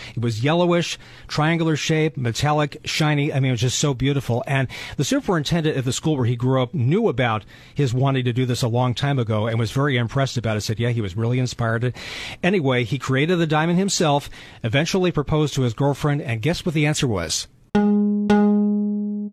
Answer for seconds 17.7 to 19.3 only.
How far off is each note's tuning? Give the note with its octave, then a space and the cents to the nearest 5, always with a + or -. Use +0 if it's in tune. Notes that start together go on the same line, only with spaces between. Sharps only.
G#3 -10
G#3 -5